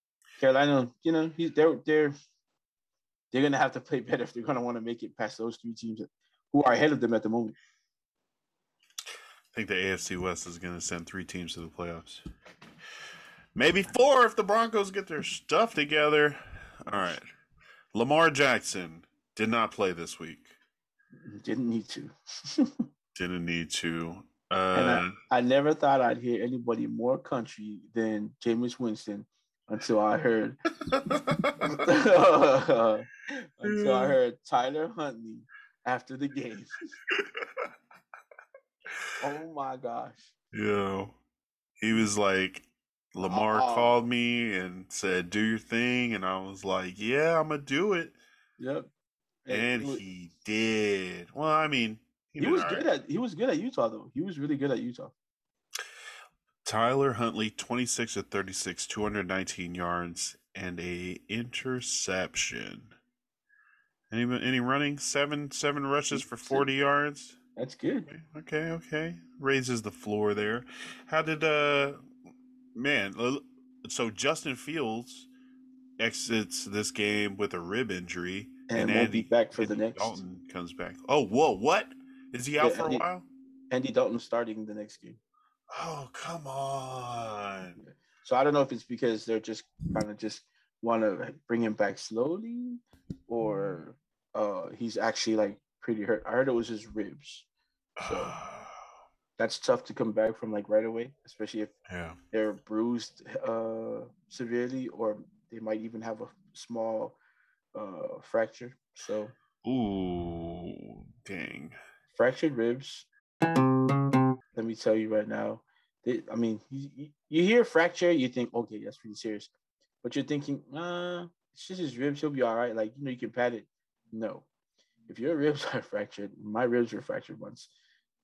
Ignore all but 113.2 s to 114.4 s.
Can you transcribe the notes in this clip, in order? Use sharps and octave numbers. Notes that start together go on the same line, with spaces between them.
E3
C3
C#3
C3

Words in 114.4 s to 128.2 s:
Let me tell you right now. They, I mean, you, you- hear fracture, you think, okay, that's pretty serious. But you're thinking, uh, it's just his ribs. He'll be all right. Like, you know, you can pat it. No. If your ribs are fractured, my ribs were fractured once